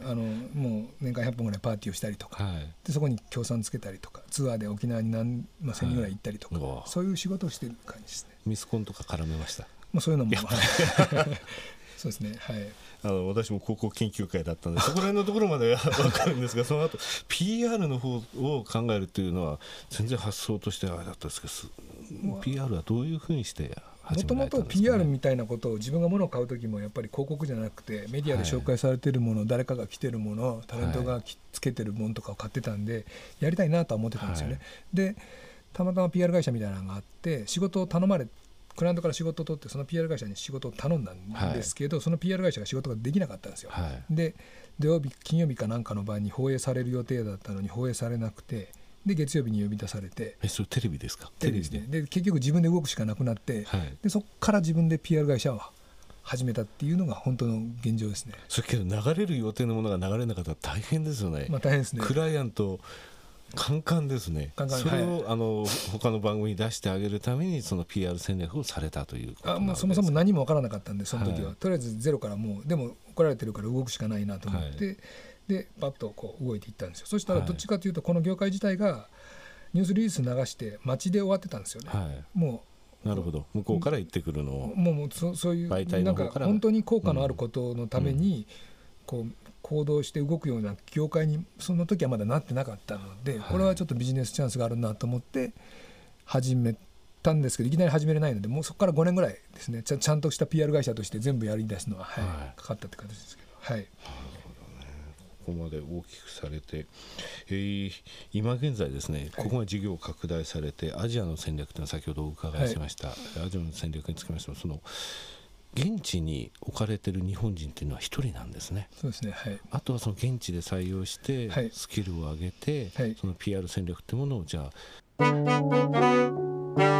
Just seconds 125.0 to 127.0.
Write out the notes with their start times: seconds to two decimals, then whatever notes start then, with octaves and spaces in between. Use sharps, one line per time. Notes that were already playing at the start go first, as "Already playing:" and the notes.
125.19 D3 B3
125.45 B3
125.58 C#4
125.72 B3
125.93 A#3
125.97 B3 F#4
126.36 F#4
126.76 D3 G3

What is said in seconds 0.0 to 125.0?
あのもう年間100本ぐらいパーティーをしたりとか、はい、でそこに協賛つけたりとか。ツアーで沖縄に何、まあ、1000人ぐらい行ったりとか、そういう仕事をしてる感じですね。ミスコンとか絡めました？まあ、そういうのも、そうですね。はいあの私も高校研究会だったんでそこら辺のところまでは 分かるんですがその後 PR の方を考えるっていうのは全然発想としてあれだったんですけ ど PR はどういうふうにして もともと PR みたいなことを自分が物を買う時もやっぱり広告じゃなくてメディアで紹介されてるもの、はい、誰かが着てるものタレントがつけてるものとかを買ってたんで やりたいなとは思ってたんですよね。はい、で たまたま PR 会社みたいなのがあって仕事を頼まれ クライアントから仕事を取ってその PR 会社に仕事を頼んだんですけど、はい、その PR 会社が仕事ができなかったんですよ、はい、で 土曜日金曜日かなんかの晩に放映される予定だったのに放映されなくてで月曜日に呼び出されてえそれテレビですか？テレビですね。で結局自分で動くしかなくなって、はい、でそこから自分で PR 会社を 始めたっていうのが本当の現状ですね。それけど流れる予定のものが流れなかったら大変ですよね、まあ、大変ですね。クライアントカンカンですね。カンカンそれを、はい、あの他の番組に出してあげるためにその PR 戦略をされたというあ、まあ、そもそも何も分からなかったんでその時は、はい、とりあえずゼロからもうでも怒られてるから動くしかないなと思って、はい、でパッとこう動いていったんですよ。そしたらどっちかというとこの業界自体がニュースリリース流して街で終わってたんですよね、もうなるほど。向こうから行ってくるのを。もうそそういうなんか本当に効果のあることのために、こう行動して動くような業界にその時はまだなってなかったので、これはちょっとビジネスチャンスがあるなと思って始め たんですけどいきなり始めれないのでもうそこから5年ぐらいですね。ちゃちゃんとした PR 会社として全部やりだすのは、はい、かかったって形ですけどはい。なるほどね。こまで大きくされて、えー、今現在ですね、ここが事業を拡大されてアジアの戦略というのは先ほどお伺いしました、はい、アジアの戦略につきましてもその現地に置かれている日本人というのは一人なんですね。そうですね、はい、あとはその現地で採用してスキルを上げて、はい、その PR 戦略というものをじゃあ